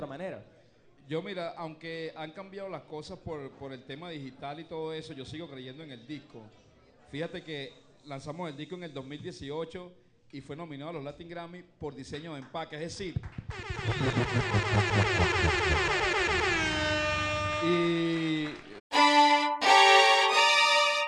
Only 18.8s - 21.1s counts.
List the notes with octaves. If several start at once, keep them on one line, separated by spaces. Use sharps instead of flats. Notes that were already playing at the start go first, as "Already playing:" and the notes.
D4 B5
G4 A4 C#5 A#5
D5 A#5 D#6